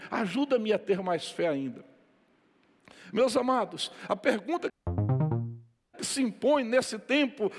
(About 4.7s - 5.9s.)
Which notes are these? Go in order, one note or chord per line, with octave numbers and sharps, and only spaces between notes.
F2
G#2
C3
D#3
A#2